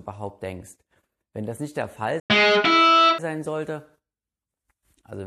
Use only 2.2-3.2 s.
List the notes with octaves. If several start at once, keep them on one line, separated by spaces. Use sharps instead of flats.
G#3
E4